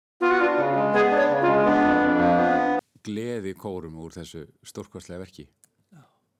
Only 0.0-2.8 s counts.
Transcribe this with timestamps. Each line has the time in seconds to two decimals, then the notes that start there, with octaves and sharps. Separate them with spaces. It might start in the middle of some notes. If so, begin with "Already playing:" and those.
0.21 B3 F4
0.31 F#4
0.40 D4 F4
0.58 C#3
0.75 G#3
0.93 B3 G#4
1.11 D4
1.17 C#5
1.29 C#3
1.42 F4
1.47 G#3
1.65 B3 D4
1.83 F2
2.01 F2
2.19 F3
2.37 B3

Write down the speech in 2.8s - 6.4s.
gleði kórum úr þessu stórkostlega verki.